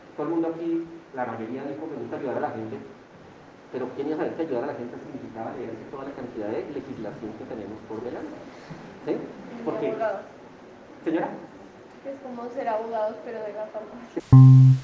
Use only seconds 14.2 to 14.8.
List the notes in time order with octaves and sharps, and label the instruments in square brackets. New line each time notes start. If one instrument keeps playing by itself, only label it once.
[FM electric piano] C3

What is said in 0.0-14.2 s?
todo el mundo aquí, la mayoría dijo que gusta ayudar a la gente, pero ¿quién iba a saber que ayudar a la gente significaba leerse toda la cantidad de legislación que tenemos por delante? ¿Sí? Porque, señora. Es como ser abogados, pero de la farmacia.